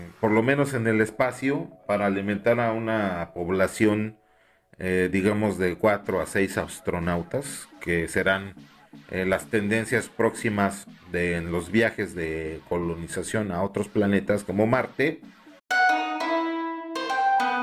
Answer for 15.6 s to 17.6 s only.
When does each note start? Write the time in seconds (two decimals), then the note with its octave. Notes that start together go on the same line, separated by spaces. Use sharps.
15.71 F#5
15.89 D#4
16.20 E4
16.96 C5
17.10 G5
17.40 B3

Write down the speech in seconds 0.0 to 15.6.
por lo menos en el espacio, para alimentar a una población, eh, digamos, de 4 a 6 astronautas, que serán eh, las tendencias próximas de los viajes de colonización a otros planetas como Marte.